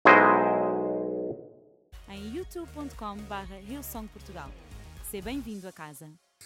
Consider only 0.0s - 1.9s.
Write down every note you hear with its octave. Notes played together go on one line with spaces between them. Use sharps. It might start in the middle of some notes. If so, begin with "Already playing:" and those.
B1 F#3 G#3 E4 C5 D#5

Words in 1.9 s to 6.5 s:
em youtube.com.br hillsongportugal. Seja bem-vindo a casa.